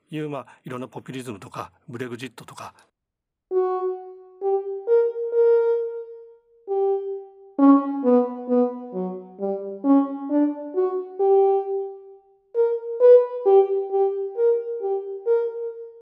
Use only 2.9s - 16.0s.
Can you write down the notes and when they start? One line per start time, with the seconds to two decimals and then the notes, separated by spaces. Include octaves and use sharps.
3.52 F#4
4.42 G4
4.87 A#4
5.33 A#4
6.68 G4
7.59 C#4
8.04 B3
8.49 B3
8.94 F#3
9.40 G3
9.85 C#4
10.30 D4
10.75 F#4
11.20 G4
12.55 A#4
13.01 B4
13.46 G4
13.91 G4
14.37 A#4
14.82 G4
15.27 A#4